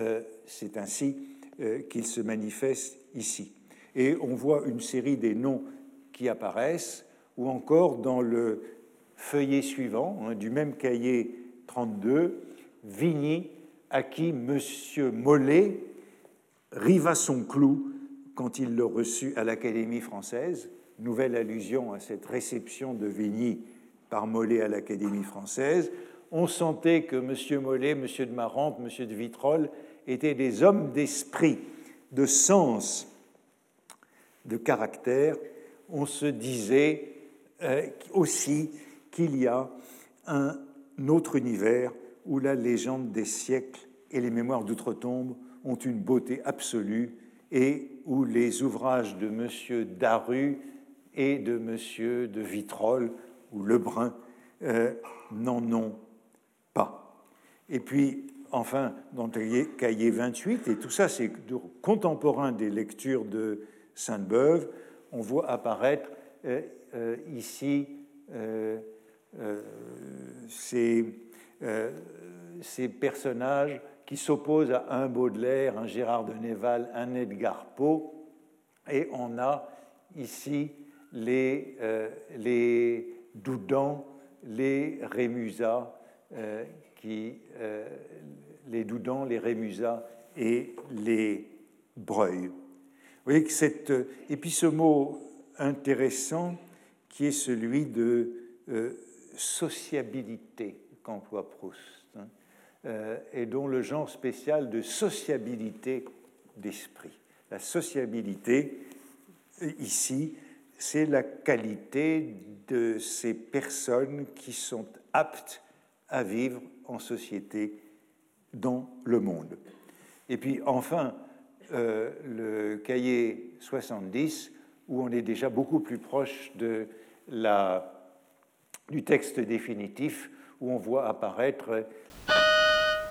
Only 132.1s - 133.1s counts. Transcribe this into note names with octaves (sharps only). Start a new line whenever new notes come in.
D#5 F#6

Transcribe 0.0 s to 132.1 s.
c'est ainsi qu'il se manifeste ici. Et on voit une série des noms qui apparaissent, ou encore dans le feuillet suivant, hein, du même cahier 32, Vigny, à qui M. Mollet riva son clou quand il le reçut à l'Académie française, nouvelle allusion à cette réception de Vigny par Mollet à l'Académie française. On sentait que M. Mollet, M. de Marante, M. de Vitrolles étaient des hommes d'esprit, de sens, de caractère. On se disait euh, aussi qu'il y a un autre univers où la légende des siècles et les mémoires d'outre-tombe ont une beauté absolue et où les ouvrages de M. Daru et de M. de Vitrolles ou Lebrun euh, n'en ont pas. Et puis, enfin, dans le cahier 28, et tout ça c'est contemporain des lectures de Sainte-Beuve, on voit apparaître euh, euh, ici ces, ces personnages qui s'oppose à un Baudelaire, un Gérard de Néval, un Edgar Poe, et on a ici les, euh, les Doudans, les Rémusat, euh, euh, les Doudans, les Rémusat et les Breuil. Vous voyez que cet mot intéressant qui est celui de sociabilité qu'emploie Proust. Euh, et dont le genre spécial de sociabilité d'esprit. La sociabilité, ici, c'est la qualité de ces personnes qui sont aptes à vivre en société dans le monde. Et puis enfin, euh, le cahier 70, où on est déjà beaucoup plus proche de la, du texte définitif, où on voit apparaître